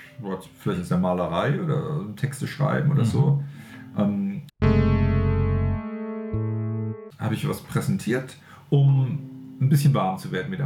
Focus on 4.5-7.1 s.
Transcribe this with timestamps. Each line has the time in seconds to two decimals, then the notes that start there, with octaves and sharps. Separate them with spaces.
4.62 F#1 C3 G#3 A3
6.33 A2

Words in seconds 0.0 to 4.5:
war vielleicht aus der Malerei oder Texte schreiben oder so, ähm,